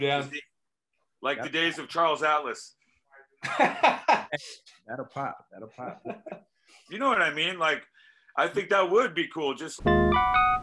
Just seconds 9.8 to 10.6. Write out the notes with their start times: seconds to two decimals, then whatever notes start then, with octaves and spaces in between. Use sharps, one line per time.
9.85 D#2 G#3 F4 A6
10.12 F#5 B5 D6
10.34 F#5 D#6